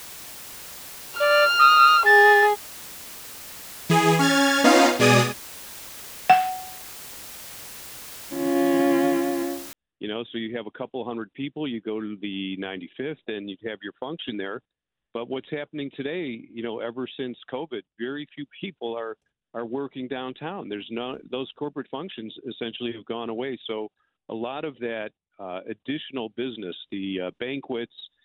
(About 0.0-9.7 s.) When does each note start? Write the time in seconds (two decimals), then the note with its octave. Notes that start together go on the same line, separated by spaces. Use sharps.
1.20 D5 F6
1.59 D#6
2.06 G#4 A6
3.89 E3 G#4
4.19 C#4 F6 G#6 A6
4.64 B3 C#4 D#4 F4 F5
4.99 B2 G#3 D5 G#5 D#6
6.30 F#5
8.35 C#4 F4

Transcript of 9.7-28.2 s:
You know, so you have a couple hundred people, you go to the 95th, and you have your function there. But what's happening today, you know, ever since COVID, very few people are are working downtown. There's no those corporate functions essentially have gone away. So a lot of that uh, additional business, the uh, banquets,